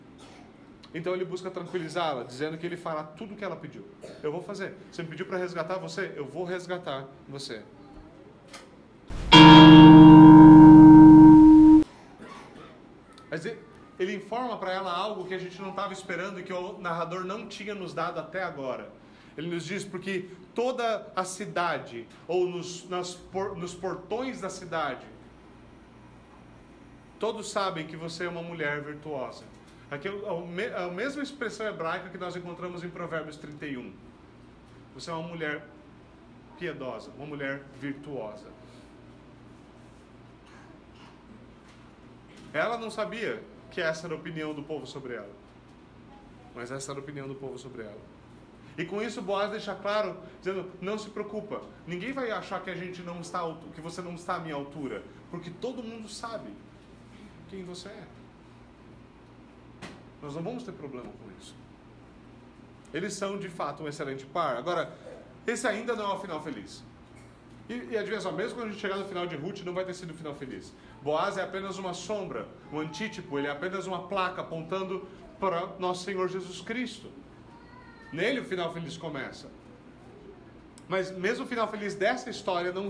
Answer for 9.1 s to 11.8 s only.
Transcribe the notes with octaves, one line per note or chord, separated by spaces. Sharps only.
C#2 E3 D#4 A#4